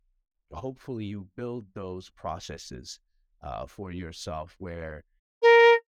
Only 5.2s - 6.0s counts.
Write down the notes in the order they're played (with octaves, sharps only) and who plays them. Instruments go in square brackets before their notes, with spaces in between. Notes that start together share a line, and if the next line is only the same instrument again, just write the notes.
[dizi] A#4